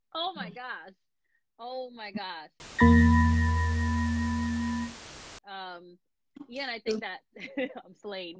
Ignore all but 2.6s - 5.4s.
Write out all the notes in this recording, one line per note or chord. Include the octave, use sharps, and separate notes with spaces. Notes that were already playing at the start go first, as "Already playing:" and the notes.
E2 A#3 B5 A6 A#6